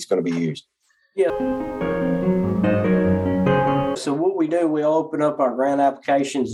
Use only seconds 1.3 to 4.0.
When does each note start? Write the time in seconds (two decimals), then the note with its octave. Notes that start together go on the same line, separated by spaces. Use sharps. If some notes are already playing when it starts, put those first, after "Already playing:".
Already playing: G#4 C5
1.40 C4
1.60 D#4
1.81 F3 A#4 C#5
2.02 C4
2.22 F#3
2.43 G#2
2.63 D#4 C5 D#5
2.84 F#3 A#4 C#5
3.05 F#2
3.26 C#4
3.46 C#3 G#4 C5
3.67 C#4